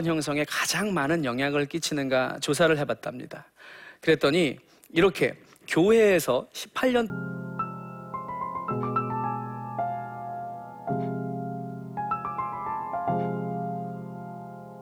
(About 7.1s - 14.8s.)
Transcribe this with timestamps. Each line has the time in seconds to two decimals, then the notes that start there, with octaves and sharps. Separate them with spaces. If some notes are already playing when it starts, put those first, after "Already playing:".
Already playing: C3 F3 G#3 F6
7.59 E6
8.14 C6
8.28 B5
8.41 C6
8.55 C6
8.68 B2 G#3 E6
8.83 D6
8.96 E6
9.10 A5
9.24 G#5
9.79 F5
10.87 C3 F3 G#3 F5
11.97 G#5
12.11 E6
12.25 D6
12.38 C6
12.52 B5
12.66 A5
12.93 F5
13.07 C3 F3 G#3 F5